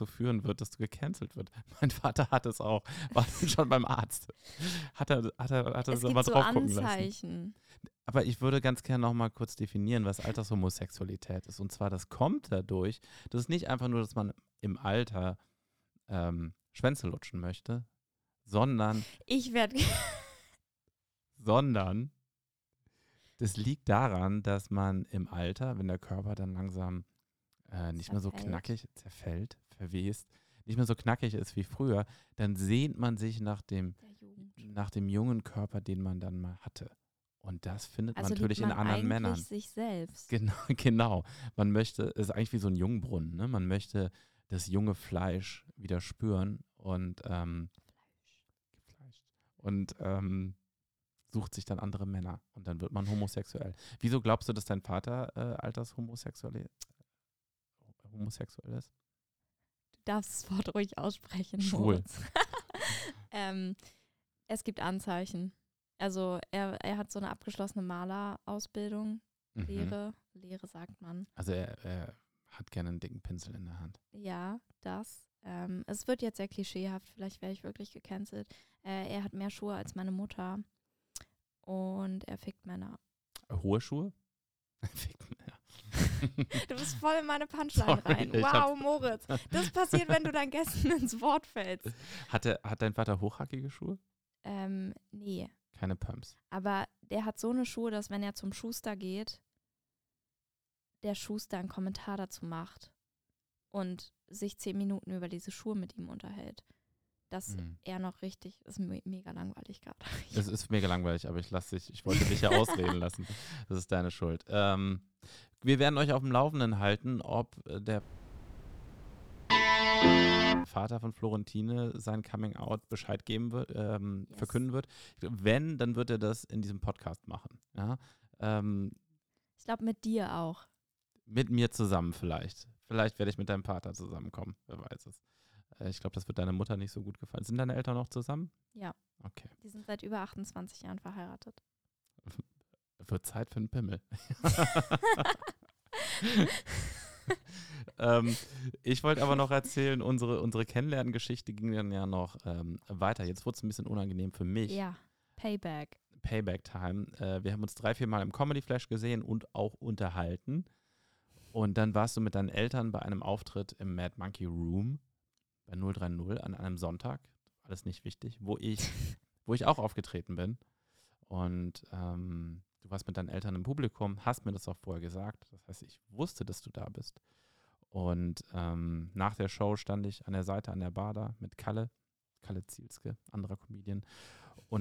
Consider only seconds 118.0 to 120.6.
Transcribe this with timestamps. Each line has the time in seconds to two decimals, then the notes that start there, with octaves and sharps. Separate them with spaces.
119.51 A3 B5
120.01 F2 F3